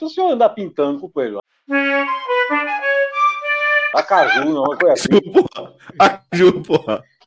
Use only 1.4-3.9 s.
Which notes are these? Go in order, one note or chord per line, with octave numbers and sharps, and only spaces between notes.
C#4
C6
B4
D4
G#5
C#5
D6
D5